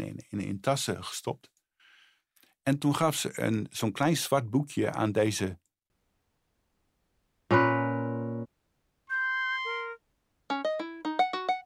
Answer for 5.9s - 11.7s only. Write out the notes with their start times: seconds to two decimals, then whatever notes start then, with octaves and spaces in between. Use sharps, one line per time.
7.51 A#2 C#4 A#4 B4
9.10 C6 G6
9.65 A#4
10.50 C#4
10.65 D#5
10.79 E4
11.05 D#4
11.19 F#5
11.33 F#4
11.49 F#5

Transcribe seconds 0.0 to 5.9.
in, in, in tassen gestopt. En toen gaf ze zo'n klein zwart boekje aan deze